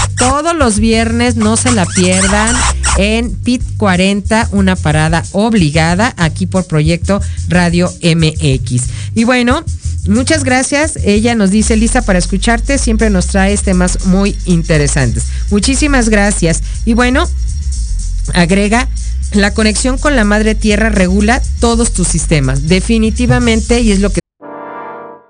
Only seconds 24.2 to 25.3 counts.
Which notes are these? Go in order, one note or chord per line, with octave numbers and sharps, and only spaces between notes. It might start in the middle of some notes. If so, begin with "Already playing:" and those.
G#1 G2 D3 A#3 D4 E4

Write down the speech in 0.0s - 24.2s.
Todos los viernes no se la pierdan en PIT 40, una parada obligada aquí por Proyecto Radio MX. Y bueno, muchas gracias. Ella nos dice lista para escucharte. Siempre nos trae temas muy interesantes. Muchísimas gracias. Y bueno, agrega la conexión con la madre tierra regula todos tus sistemas, definitivamente, y es lo que